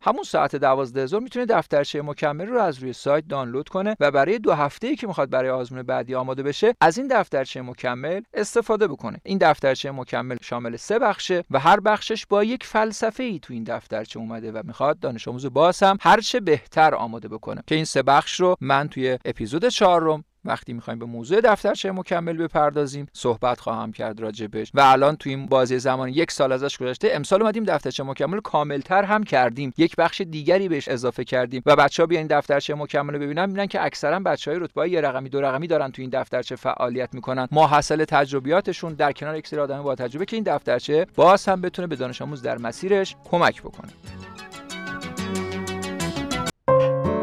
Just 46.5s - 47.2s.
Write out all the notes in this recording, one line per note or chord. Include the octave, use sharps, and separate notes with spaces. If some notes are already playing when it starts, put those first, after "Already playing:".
C#3 C5
F#3 A3 D4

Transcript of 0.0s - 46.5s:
همون ساعت 12 ظهر می‌تونه دفترچه مکمل رو از روی سایت دانلود کنه و برای دو هفته ای که می‌خواد برای آزمون بعدی آماده بشه از این دفترچه مکمل استفاده بکنه. این دفترچه مکمل شامل سه بخشه و هر بخشش با یک فلسفه ای تو این دفترچه اومده و می‌خواد دانش آموز باز هم هرچه بهتر آماده بکنه. که این سه بخش رو من توی اپیزود چهارم وقتی می‌خوایم به موضوع دفترچه مکمل بپردازیم صحبت خواهم کرد راجبش. و الان توی این بازی زمان یک سال ازش گذشته امسال اومدیم دفترچه مکمل کاملتر هم کردیم. یک بخش دیگری بهش اضافه کردیم. و بچه ها بیان این دفترچه مکمل رو ببینن می‌بینن که اکثرا بچه های رتبه یه رقمی دو رقمی دارن توی این دفترچه فعالیت می‌کنن. ما حاصل تجربیاتشون در کنار یک سری آدم با تجربه که این دفترچه باز هم بتونه به دانش آموز در مسیرش کمک بکنه.